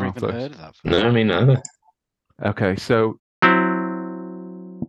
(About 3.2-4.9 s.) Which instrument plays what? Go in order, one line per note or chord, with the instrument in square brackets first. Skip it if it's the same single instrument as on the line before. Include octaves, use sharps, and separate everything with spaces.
[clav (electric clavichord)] F#3 C4 E4